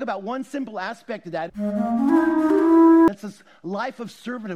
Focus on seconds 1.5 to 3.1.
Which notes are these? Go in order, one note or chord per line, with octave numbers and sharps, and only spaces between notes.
G#3
A#3
C#4
E4
D#4
D#4
G4
E4